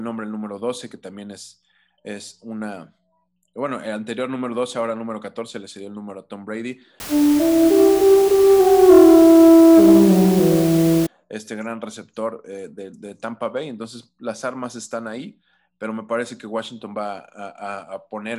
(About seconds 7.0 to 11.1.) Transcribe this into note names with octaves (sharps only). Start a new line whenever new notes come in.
D4
E4
G4
G4
G4
F#4
E4
G3
F#3
E3